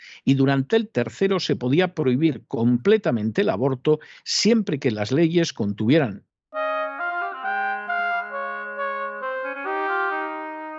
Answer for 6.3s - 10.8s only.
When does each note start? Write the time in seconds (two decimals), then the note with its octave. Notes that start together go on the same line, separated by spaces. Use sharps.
6.55 C#4 D#5
6.99 F4 F5
7.11 F4
7.21 G4
7.33 C4
7.44 G#3 G5
7.88 G#3 F5
8.00 G#3
8.11 G3
8.22 G#3
8.33 C#5
8.78 C#5
9.22 C4 C5
9.44 C#4
9.55 C#4
9.66 D#4 G4
9.88 F4
10.11 D#4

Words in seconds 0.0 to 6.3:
y durante el tercero se podía prohibir completamente el aborto siempre que las leyes contuvieran